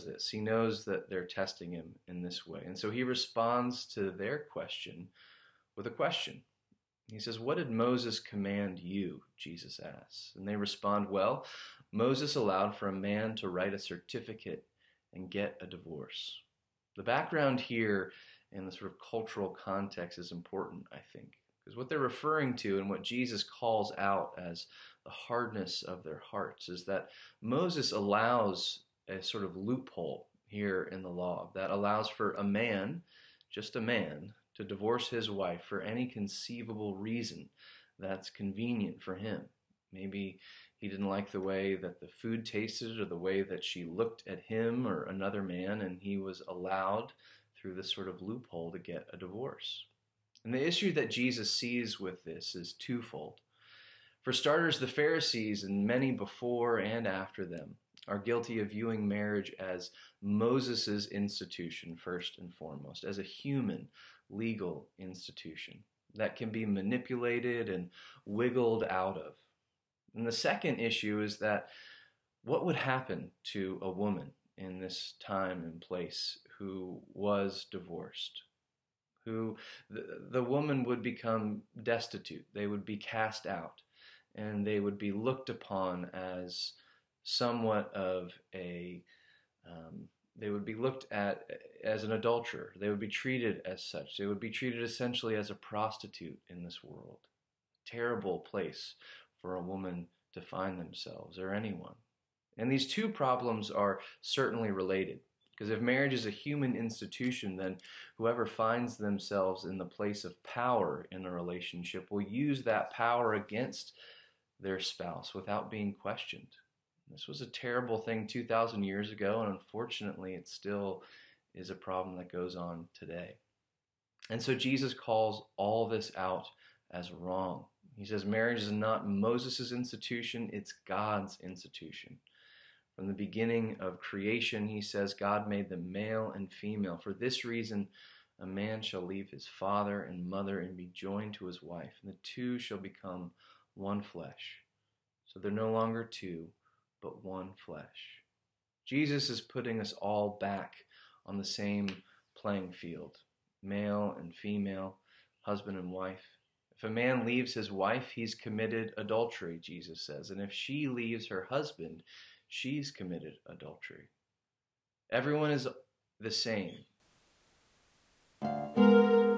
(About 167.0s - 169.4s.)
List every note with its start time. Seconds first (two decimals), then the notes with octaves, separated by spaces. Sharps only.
168.42 D2 F5
168.76 G#3 B3 A#4